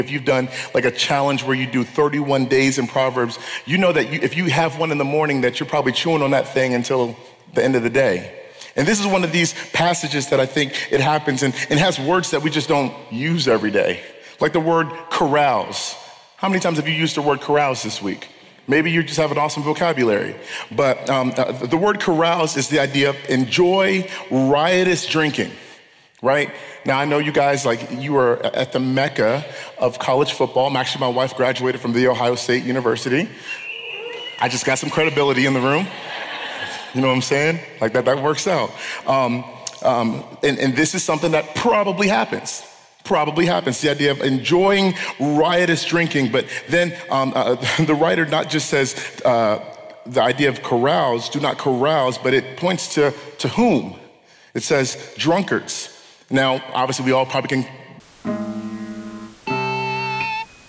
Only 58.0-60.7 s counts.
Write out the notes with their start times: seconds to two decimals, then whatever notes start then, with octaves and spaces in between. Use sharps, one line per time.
58.25 A2 G#3
59.47 C3 G3 A4
60.21 D#7